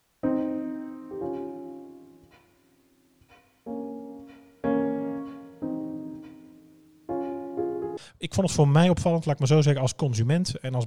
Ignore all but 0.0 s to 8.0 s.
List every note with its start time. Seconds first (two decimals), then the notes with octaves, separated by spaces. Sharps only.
0.23 C4 D#4
1.11 G4
1.21 C#4 F4
3.66 A#3 C#4
4.64 A#3 C#4
5.62 C4 D#4
7.09 C#4 F4
7.57 F4 G#4
7.82 G#4